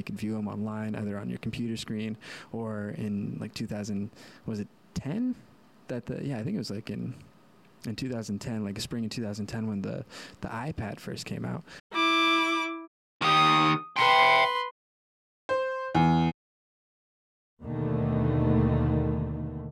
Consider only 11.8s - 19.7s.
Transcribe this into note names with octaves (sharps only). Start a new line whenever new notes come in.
E4 D6
D#3 G4 D#6
B4 E5 G5 C6
C5
E2
D#2 B2 D3 D#3 A3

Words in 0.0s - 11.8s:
could view them online, either on your computer screen or in like 2000 was it 10 that the yeah I think it was like in in 2010, like spring of 2010, when the the iPad first came out,